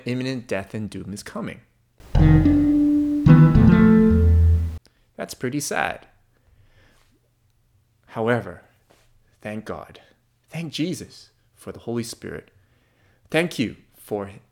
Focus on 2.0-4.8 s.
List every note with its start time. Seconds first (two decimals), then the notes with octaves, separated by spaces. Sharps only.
2.15 F1 D#3
2.45 D4
3.26 D#3 E3 B3
3.55 E1 D2 A#2 A3
3.67 F3 A3
4.10 E2